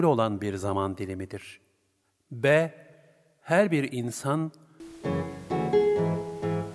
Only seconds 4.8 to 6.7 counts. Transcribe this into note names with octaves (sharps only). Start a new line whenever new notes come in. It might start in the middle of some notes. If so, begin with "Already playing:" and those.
Already playing: E4
F#2 C#3 E3
D2 C#3 E3 F#4
G#4
G#2 E3
G#2 E3